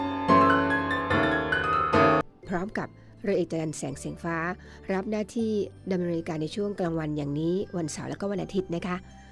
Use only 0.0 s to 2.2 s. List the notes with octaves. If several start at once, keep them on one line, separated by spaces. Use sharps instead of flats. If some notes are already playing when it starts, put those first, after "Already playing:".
Already playing: F#2 C#4 A5
F#2 E3 A3 C#4 C6
E6
F#6
G#6
A6
D#2 D#3 A3 C#4 A6
A6
G#6
F#6
D#6
E6
D#2 D#3 A3 C#4 D#6